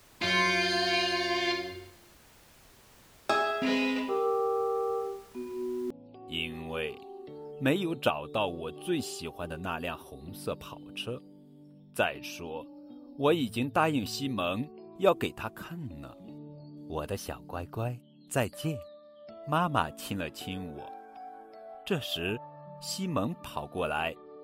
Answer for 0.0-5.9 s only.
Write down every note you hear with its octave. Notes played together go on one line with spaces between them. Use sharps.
F#2 F4 C6 G6 C#7
G#4 E5
G#3 C4 B4
G4 A#4 G5 D6 E6
B3 F#4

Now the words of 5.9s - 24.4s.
因为没有找到我最喜欢的那辆红色跑车。再说，我已经答应西蒙要给他看呢。我的小乖乖，再见！妈妈亲了亲我。这时，西蒙跑过来，